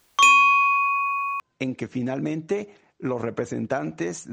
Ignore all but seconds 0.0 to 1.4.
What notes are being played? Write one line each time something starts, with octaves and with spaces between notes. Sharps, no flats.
C#6 D#7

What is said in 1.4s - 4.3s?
en que finalmente los representantes